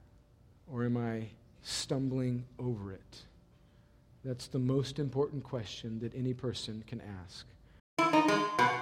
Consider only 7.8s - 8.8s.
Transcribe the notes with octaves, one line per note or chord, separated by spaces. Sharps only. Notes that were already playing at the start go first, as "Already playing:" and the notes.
E4
D#4
G#3
B2